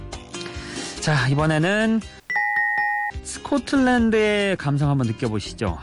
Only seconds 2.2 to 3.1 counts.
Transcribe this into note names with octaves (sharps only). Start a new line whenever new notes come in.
B6
G#5 A#6
A#6
G#5 A#6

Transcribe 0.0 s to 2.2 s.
자 이번에는